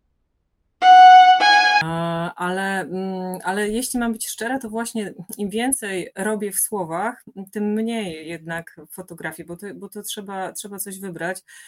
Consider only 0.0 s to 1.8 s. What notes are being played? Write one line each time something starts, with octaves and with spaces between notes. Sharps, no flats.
F#5
G#5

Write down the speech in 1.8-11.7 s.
ale, mm, ale jeśli mam być szczera, to właśnie im więcej robię w słowach, tym mniej jednak fotografii, bo to, bo to trzeba, trzeba coś wybrać